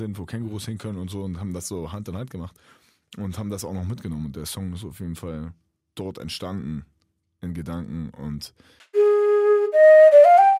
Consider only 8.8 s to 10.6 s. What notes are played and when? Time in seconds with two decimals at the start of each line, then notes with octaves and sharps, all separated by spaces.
8.95 G#4
9.73 D#5
10.12 D5
10.25 F5
10.38 G5